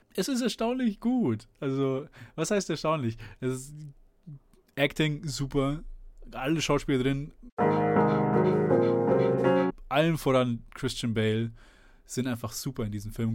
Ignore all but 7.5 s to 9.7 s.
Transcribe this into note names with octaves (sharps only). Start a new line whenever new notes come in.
A#1 G#2 D#3 A#4
C2 C3 D#3 G#3
G#2 D#3 F#3 A#4
F#4
G#4
A#2 F3 G#3 C4 A#4
C#2 C3 F#3 C4
A#4
F#3 C#4 C5